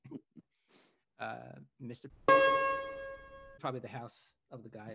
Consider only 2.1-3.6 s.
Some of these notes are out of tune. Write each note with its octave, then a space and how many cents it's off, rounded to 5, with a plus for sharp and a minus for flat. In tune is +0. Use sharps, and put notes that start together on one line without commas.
C#5 -30